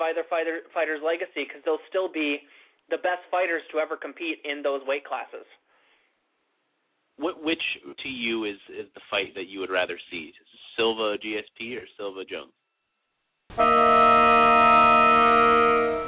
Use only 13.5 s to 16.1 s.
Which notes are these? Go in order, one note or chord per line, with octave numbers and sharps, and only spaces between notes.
A#3 D#4 E5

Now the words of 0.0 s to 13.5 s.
either fighter fighter's legacy because they'll still be the best fighters to ever compete in those weight classes. Which to you is is the fight that you would rather see, Silva GSP or Silva Jones?